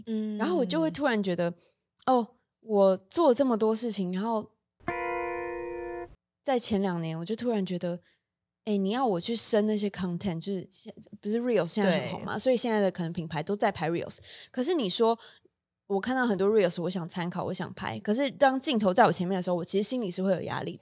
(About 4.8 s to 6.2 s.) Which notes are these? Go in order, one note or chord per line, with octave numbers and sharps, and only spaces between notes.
F4 A#4 B4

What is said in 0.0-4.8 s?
嗯，然后我就会突然觉得，哦，我做这么多事情，然后